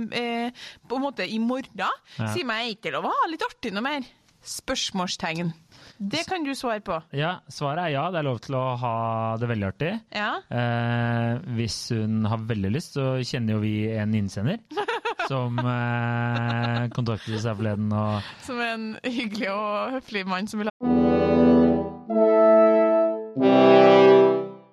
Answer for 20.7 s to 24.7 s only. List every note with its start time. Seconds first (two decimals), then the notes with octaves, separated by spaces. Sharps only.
20.83 E2 D3 G3 B3
22.09 A3 E4 A4 E5
23.37 C3 E3 G3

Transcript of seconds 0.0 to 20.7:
uh, på en måte i morgen. Ja. Sier meg ikke lov å ha litt artig noe mer. Spørsmålstegn. Det kan du svare på. Ja, svaret er ja. Det er lov til å ha det veldig artig. Ja. Eh, hvis hun har veldig lyst, så kjenner jo vi en innsender som eh, kontaktet oss her forleden og Som en hyggelig og høflig mann som vil